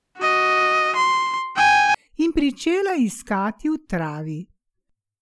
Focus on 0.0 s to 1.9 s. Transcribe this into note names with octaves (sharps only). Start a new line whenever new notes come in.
F#4 D#5
C6
G5 G#5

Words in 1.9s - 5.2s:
in pričela iskati v travi.